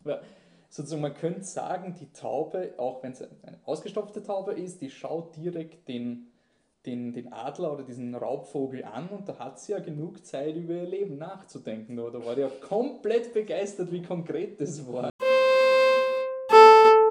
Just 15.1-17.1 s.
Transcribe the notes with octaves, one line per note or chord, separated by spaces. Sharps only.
C5
A4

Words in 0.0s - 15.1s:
Weil sozusagen man könnte sagen, die Taube, auch wenn es eine ausgestopfte Taube ist, die schaut direkt den, den, den Adler oder diesen Raubvogel an und da hat sie ja genug Zeit, über ihr Leben nachzudenken. Da war die ja komplett begeistert, wie konkret das war.